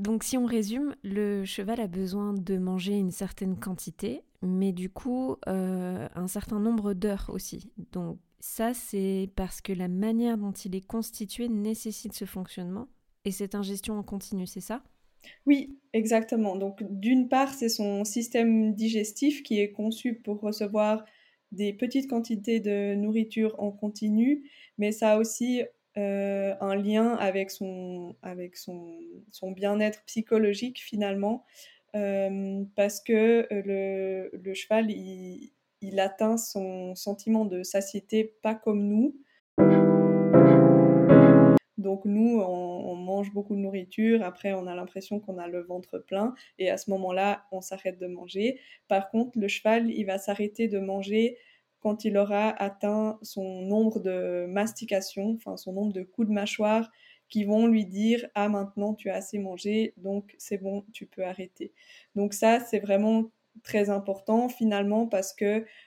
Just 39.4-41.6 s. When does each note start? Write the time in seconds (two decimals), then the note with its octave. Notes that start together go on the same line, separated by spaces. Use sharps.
39.58 D#3 G3 B3 E4
40.33 C#3 E3 G3 C4 E4
41.09 C3 E3 G#3 C#4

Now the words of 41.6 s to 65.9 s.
Donc nous, on, mange beaucoup de nourriture, après on a l'impression qu'on a le ventre plein, et à ce moment-là, on s'arrête de manger. Par contre, le cheval, il va s'arrêter de manger quand il aura atteint son nombre de mastications, enfin son nombre de coups de mâchoire qui vont lui dire ah maintenant tu as assez mangé donc c'est bon tu peux arrêter. Donc ça c'est vraiment très important finalement parce que